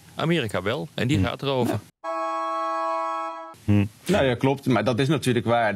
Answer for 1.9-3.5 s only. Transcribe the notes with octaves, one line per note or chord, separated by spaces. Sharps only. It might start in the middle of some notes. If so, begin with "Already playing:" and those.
E4 E5 G#5 C#6